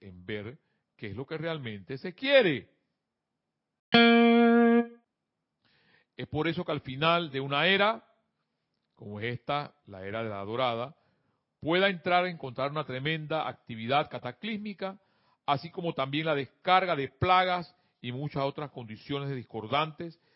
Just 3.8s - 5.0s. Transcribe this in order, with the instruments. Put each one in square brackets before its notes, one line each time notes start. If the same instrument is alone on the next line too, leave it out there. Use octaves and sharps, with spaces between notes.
[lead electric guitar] A#3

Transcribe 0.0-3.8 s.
en ver qué es lo que realmente se quiere.